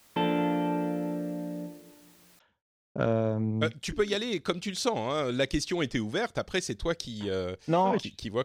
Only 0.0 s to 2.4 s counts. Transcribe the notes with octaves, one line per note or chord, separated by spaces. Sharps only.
F3 A#3 D4 A4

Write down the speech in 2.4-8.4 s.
euh, euh, tu peux y aller comme tu le sens. Hein. La question était ouverte. Après, c'est toi qui, euh, non, qui, qui vois.